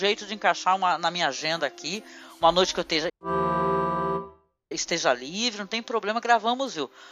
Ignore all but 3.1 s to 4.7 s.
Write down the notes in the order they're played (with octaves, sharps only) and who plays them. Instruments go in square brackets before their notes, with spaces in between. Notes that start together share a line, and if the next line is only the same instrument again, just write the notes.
[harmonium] D#2 F3 E4 G4